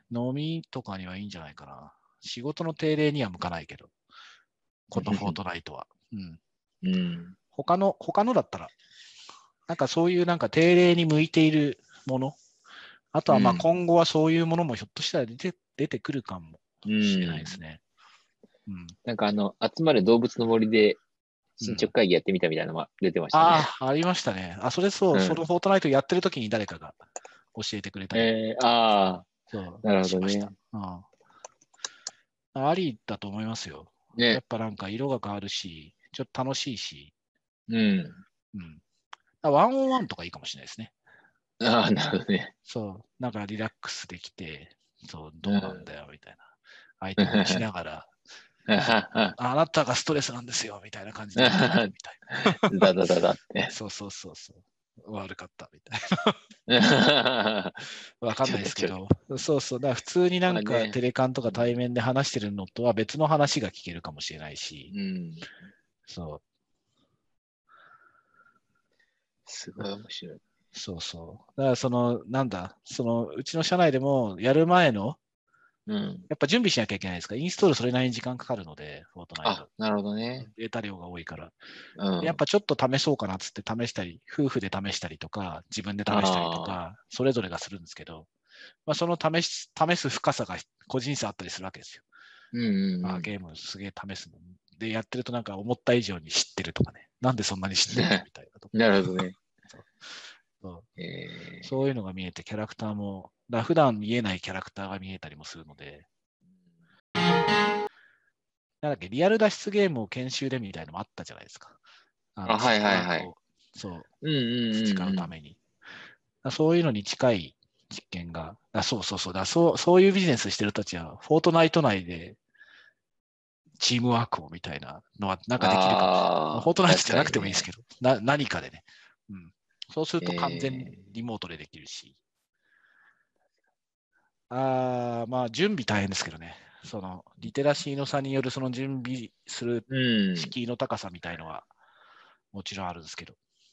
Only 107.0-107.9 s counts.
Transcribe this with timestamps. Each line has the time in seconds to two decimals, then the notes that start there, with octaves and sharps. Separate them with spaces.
107.16 F3 G#4
107.29 A#4
107.42 G#4
107.48 G#3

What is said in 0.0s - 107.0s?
飲みとかにはいいんじゃないかな。仕事の定例には向かないけど、このフォートナイトは。うん。うん。他の、他のだったら、なんかそういうなんか定例に向いているもの、あとはまあうん今後はそういうものもひょっとしたら出て出てくるかもうん。しれないですね。うん。なんかあの、集まる動物の森で進捗会議やってみたみたいなのが出てましたね。ああ、ありましたね。あ、それそう、うんそのフォートナイトやってる時に誰かが教えてくれたり、えー、あそうなるほどね。うん。ありだと思いますよ。あ、ね。やっぱなんか色が変わるし、ちょっと楽しいし、うん。うん。あワンオンワンとかいいかもしれないですね。ああ、なるほどね。そう、なんかリラックスできて、そう、どうなんだよ、みたいな。相手をしながら、ああなたがストレスなんですよ、みたいな感じで、みたいだだだだってな。。そうそうそうそう。悪かった、みたいな。わかんないですけど、そうそう。だから普通になんかテレカンとか対面で話してるのとは別の話が聞けるかもしれないし、うん。そう。すごい面白い。そうそう。だからその、なんだ、その、うちの社内でもやる前の、うん。やっぱ準備しなきゃいけないですか？ら、インストールそれなりに時間かかるので、フォートナイあト。、なるほどね。データ量が多いから。うん。やっぱちょっと試そうかなっつって試したり、夫婦で試したりとか、自分で試したりとか、それぞれがするんですけど、まあ、その試し試す深さが個人差あったりするわけですよ。うんうんうん。あゲームすげえ試すの。で、やってるとなんか思った以上に知ってるとかね。なんでそんなに知ってるの？みたいなとかなるほどね。そうえー、そういうのが見えて、キャラクターも、だ普段見えないキャラクターが見えたりもするので、